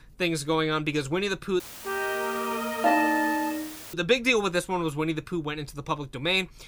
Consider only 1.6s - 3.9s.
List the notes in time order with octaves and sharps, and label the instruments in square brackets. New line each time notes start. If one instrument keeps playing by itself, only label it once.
[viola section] A#3 A#4 D#5 [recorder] G4
[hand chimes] D#4 D5 A#6 [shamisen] E4 G4 F5 [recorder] A5